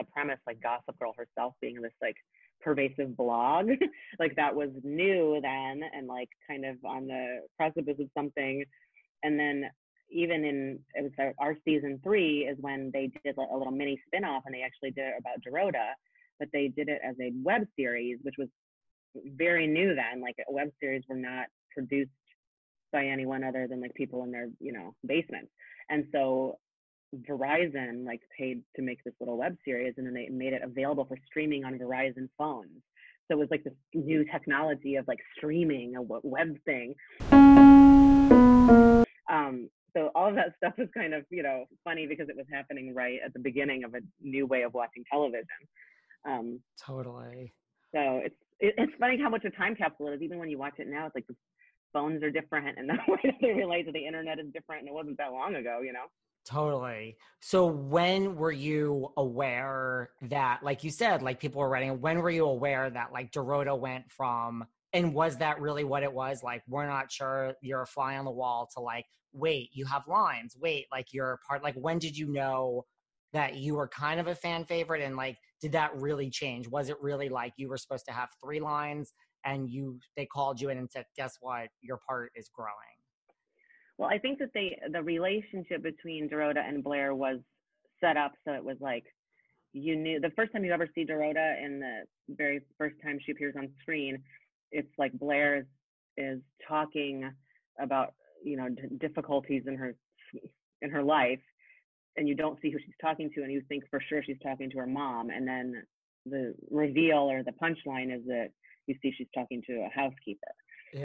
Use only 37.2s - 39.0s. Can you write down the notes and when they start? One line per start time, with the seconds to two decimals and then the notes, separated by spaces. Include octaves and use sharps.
37.32 C#4
37.57 C#4
38.31 B3
38.68 A#3